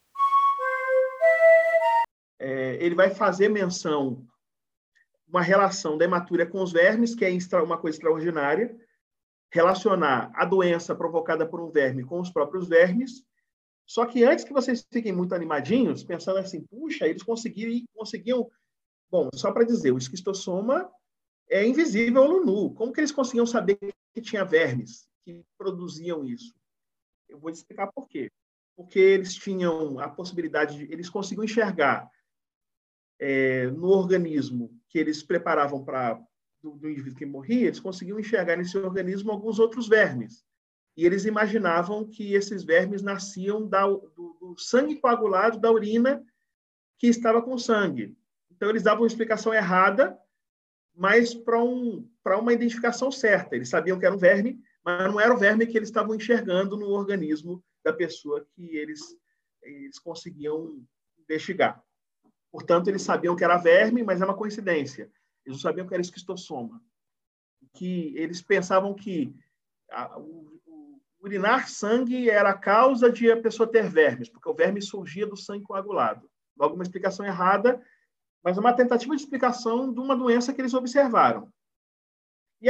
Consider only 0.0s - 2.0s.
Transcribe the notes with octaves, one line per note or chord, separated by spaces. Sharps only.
C#6
C5
E5
A#5